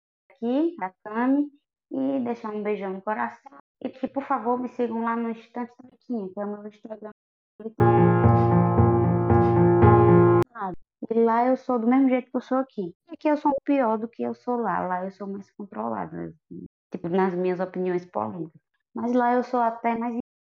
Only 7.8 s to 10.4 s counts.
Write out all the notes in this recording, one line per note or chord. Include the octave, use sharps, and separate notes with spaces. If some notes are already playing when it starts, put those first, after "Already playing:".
Already playing: A#2 F3 G#4
F3
A#2
F3
A#2
F3
A#2
F3
A#2 G#4
F3